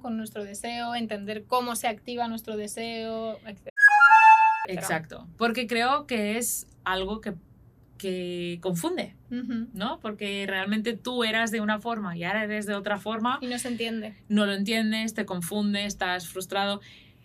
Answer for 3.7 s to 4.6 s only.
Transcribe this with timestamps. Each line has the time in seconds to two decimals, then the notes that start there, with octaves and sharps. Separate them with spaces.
3.78 G#6
3.89 G#5
3.99 F6
4.09 A5